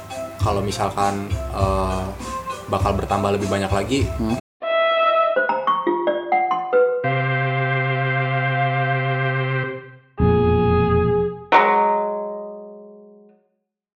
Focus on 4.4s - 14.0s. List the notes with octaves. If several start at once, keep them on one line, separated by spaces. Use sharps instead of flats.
D#5 E5
C5
A#5
C#6
F4
D5
F#5
C6
B4
C3 G4 C5 F5
E1 F2 A#2 G#4
F#3 G#3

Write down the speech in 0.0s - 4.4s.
Kalau misalkan eh, bakal bertambah lebih banyak lagi, Hmm.